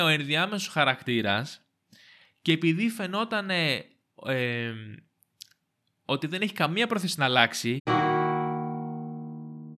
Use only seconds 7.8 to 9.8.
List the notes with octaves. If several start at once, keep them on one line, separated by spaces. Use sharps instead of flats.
D#3 A#3 E4 F#4